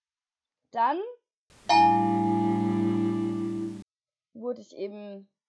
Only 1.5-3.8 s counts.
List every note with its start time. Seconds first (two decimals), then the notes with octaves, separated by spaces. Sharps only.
1.69 A2 G3 D4 E4 F5 G#5 A#5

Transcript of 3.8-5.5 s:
wurde ich eben